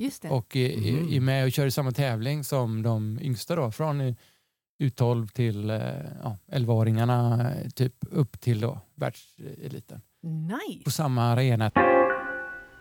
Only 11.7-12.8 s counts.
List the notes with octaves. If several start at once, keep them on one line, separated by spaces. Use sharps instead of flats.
C#4 F4 G4 C5
F#6